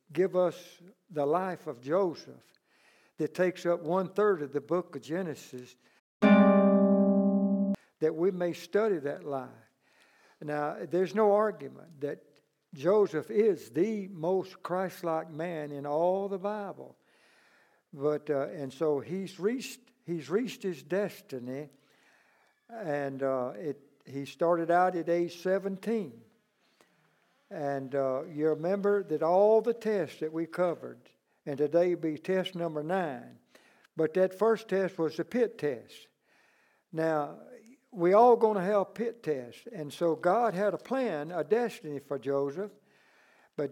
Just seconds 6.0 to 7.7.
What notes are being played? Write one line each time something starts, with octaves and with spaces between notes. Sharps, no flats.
G3 G#3 C4 D5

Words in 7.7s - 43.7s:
that we may study that life. Now, there's no argument that Joseph is the most Christ like man in all the Bible. But, uh, and so he's reached, he's reached his destiny, and uh, it, he started out at age 17. And uh, you remember that all the tests that we covered, and today be test number nine. But that first test was the pit test. Now, we all going to have pit tests. And so God had a plan, a destiny for Joseph. But